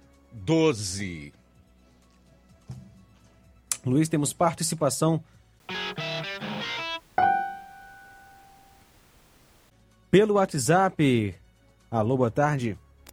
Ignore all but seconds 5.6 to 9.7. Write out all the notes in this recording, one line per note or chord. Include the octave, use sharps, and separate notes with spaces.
F#3 G#4
D#3 E5
G3
D2 G#2
A#4 C5
E4
F#5 G5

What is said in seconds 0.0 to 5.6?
12. Luiz, temos participação